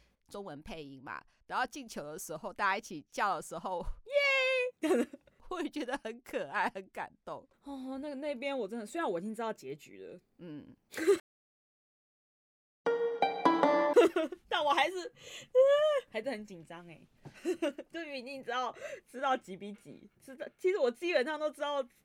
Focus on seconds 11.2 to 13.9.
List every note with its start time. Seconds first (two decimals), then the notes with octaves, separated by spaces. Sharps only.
12.86 A#4
13.22 G5
13.45 E4
13.63 D4